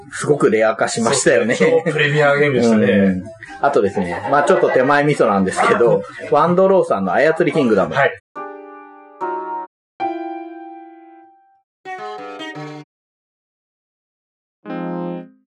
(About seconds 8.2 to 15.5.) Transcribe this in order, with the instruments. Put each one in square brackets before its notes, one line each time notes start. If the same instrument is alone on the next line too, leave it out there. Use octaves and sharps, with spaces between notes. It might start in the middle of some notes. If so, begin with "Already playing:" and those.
[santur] D4 G4 G#4
F#3 D#4 F4
[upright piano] E4 F4 [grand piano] G5
[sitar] F#4
G#3
G2
D#4
D3
[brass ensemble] F3 D#4 [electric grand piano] G#3 C4